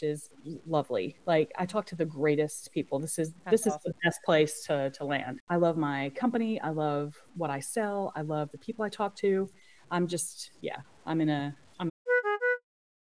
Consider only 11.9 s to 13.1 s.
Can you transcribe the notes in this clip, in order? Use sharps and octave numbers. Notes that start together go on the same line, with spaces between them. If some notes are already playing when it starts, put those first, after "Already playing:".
B4
G#4
B4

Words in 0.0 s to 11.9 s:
is lovely. Like I talk to the greatest people. This is That's this awesome. is the best place to to land. I love my company. I love what I sell. I love the people I talk to. I'm just yeah, I'm in a I'm